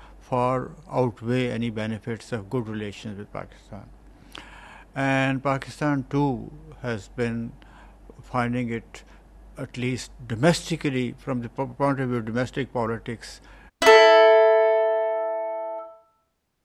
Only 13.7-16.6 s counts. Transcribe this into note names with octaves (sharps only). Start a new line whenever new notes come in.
E4 A4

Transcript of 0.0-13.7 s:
far outweigh any benefits of good relations with Pakistan. And Pakistan too has been finding it, at least domestically, from the point of view of domestic politics,